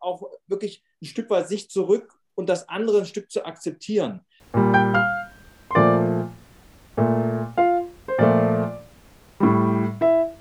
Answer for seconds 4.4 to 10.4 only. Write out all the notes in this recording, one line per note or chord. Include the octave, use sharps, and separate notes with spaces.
A#2 G3
G5 G6
F5 F6
C6
A#2 F3 A3 D5 D6
A#2 A3
F4 F5
C5
A#2 F3 A3 D5
A2 G3
E4 E5